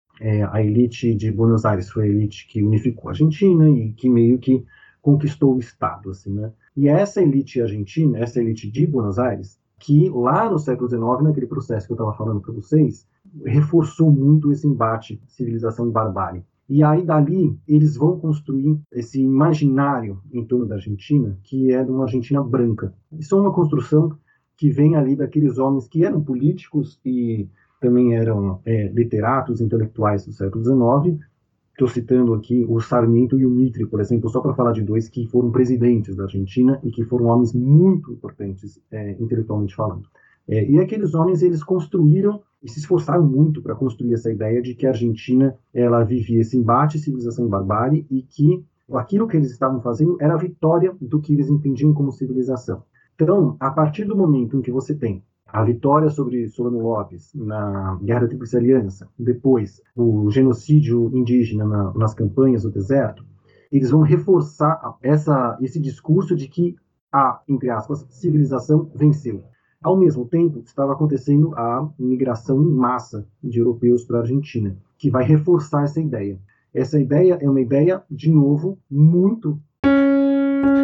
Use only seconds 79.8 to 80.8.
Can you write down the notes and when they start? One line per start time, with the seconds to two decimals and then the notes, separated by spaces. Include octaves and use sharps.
79.84 C#4
80.63 C#4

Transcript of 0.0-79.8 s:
é, a elite de Buenos Aires foi a elite que unificou a Argentina e que meio que conquistou o Estado, assim, né? E essa elite argentina, essa elite de Buenos Aires, que lá no século XIX, naquele processo que eu estava falando para vocês, reforçou muito esse embate civilização e barbárie. E aí dali eles vão construir esse imaginário em torno da Argentina, que é de uma Argentina branca. Isso é uma construção que vem ali daqueles homens que eram políticos e também eram é, literatos, intelectuais do século XIX. Estou citando aqui o Sarmiento e o Mitre, por exemplo, só para falar de dois que foram presidentes da Argentina e que foram homens muito importantes é, intelectualmente falando. É, e aqueles homens eles construíram e se esforçaram muito para construir essa ideia de que a Argentina ela vivia esse embate civilização e barbárie e que aquilo que eles estavam fazendo era a vitória do que eles entendiam como civilização. Então, a partir do momento em que você tem a vitória sobre Solano Lopes na Guerra da Tríplice Aliança, depois o genocídio indígena na, nas campanhas do deserto, eles vão reforçar essa, esse discurso de que a, entre aspas, civilização venceu. Ao mesmo tempo, estava acontecendo a migração em massa de europeus para a Argentina, que vai reforçar essa ideia. Essa ideia é uma ideia, de novo, muito